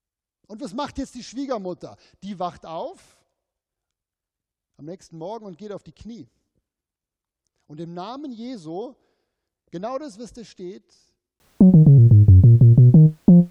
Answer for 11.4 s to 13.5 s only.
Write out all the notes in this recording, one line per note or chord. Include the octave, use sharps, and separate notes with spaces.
F#3
D#3
C#3
A#2
G#2
F#2
A#2
A#2
B2
D#3
F3